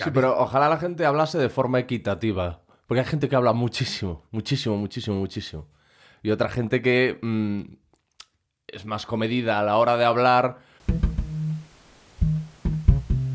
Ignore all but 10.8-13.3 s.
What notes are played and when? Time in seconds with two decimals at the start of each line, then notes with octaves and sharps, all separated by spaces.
10.88 E3
11.03 D#3
11.18 D#3
12.21 D#3
12.65 D#3
12.88 C#3
13.10 C3